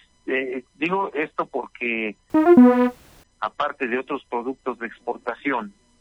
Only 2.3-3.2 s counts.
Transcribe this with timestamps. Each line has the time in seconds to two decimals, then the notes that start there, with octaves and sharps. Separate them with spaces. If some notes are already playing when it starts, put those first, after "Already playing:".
2.34 D#4
2.46 F4
2.57 B3